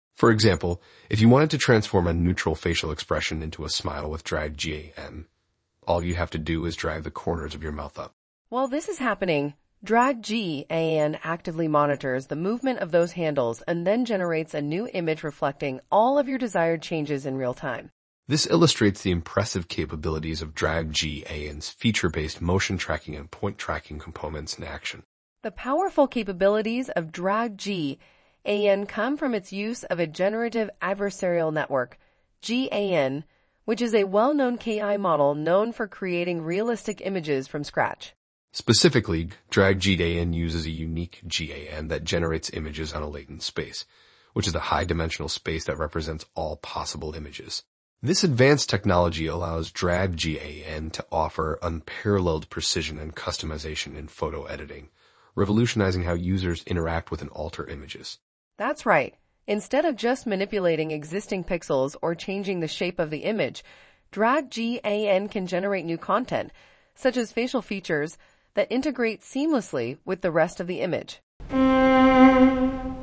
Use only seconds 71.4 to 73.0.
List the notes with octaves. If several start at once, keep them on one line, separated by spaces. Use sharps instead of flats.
C4